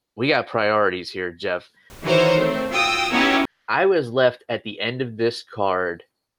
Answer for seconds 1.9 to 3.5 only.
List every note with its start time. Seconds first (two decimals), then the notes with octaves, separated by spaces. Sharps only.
2.03 D#3 E3 F#4 A#4 C5 C#5
2.38 A3 C4
2.71 F4 F#4 G5 D#6 E6
3.10 B3 C#4 D#4 E4 F#4 G4